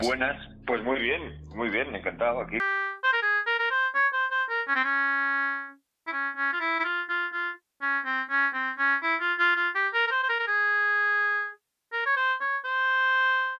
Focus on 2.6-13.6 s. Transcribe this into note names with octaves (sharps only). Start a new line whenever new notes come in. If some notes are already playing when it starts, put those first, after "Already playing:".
Already playing: G4
C5
A#4
G#4
A#4
A#4
C5
C#5
C5
C5
A#4
C#4
C4
C#4
E4
C#4
C#4
F4
E4
E4
F4
F4
F4
C#4
C4
C#4
C4
C#4
E4
F4
F4
F4
G4
A#4
A#4
C5
C5
A#4
A#4
G#4
A#4
C#5
C5
C#5
C5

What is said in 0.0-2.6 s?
Buenas, pues muy bien, muy bien, encantado aquí.